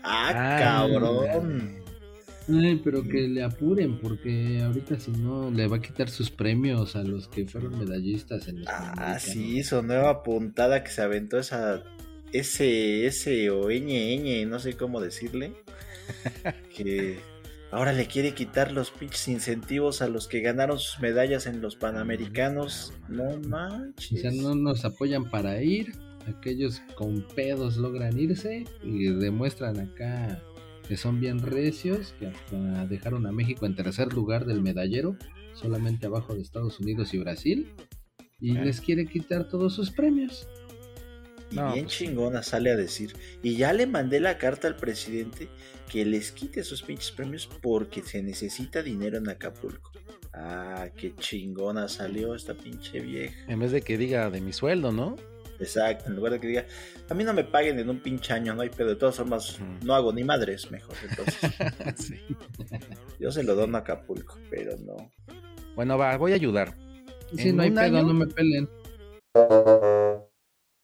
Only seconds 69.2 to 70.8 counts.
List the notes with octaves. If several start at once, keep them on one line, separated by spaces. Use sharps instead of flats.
A#2
A2
A2
G#2